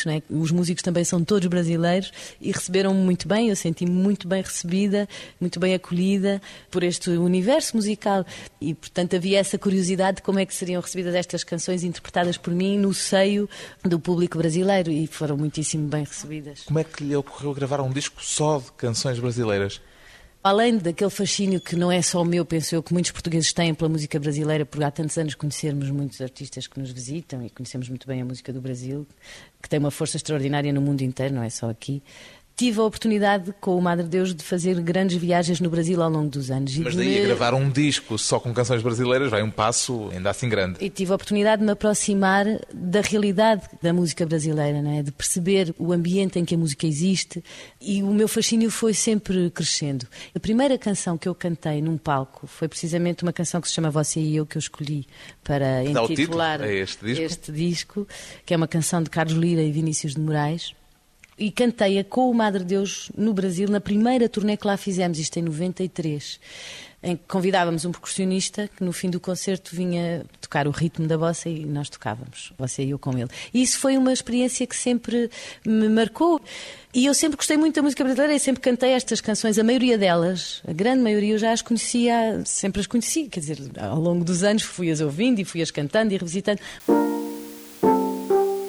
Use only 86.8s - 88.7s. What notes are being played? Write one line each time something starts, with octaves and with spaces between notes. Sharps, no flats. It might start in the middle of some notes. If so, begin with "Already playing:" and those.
A3 D4 F4 A#4
G3 C4 F4 A4
G4